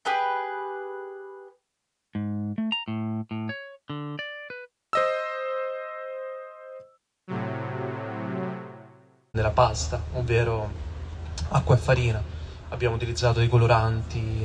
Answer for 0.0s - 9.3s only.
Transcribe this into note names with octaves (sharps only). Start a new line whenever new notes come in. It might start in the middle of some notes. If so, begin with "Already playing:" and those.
G4 G#4 B4 G5
G#2
A3
A#5
A2
A2
C#5
D3
D5
B4
C5 D#5 E6
A2 C3 F#3